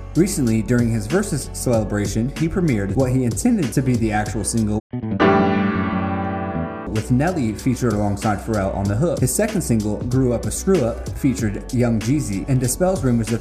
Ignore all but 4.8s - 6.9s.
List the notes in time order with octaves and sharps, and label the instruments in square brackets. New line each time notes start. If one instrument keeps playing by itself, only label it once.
[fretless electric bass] B2
A2
G2
[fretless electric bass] F#2 [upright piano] A2 E3 G3 D4 G4
[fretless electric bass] F#2
G2
F#2
F#2
E2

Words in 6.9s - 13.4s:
with Nelly featured alongside Pharrell on the hook. His second single, Grew Up a Screw Up, featured Young Jeezy and dispels rumors that